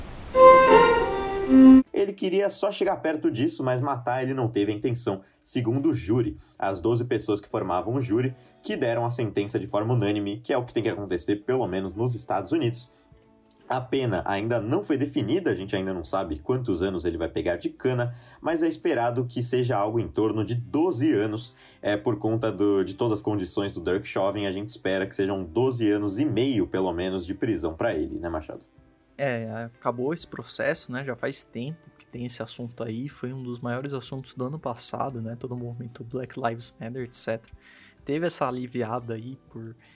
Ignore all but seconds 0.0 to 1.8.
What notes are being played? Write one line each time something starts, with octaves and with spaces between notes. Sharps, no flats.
C5
A#4
G4
C4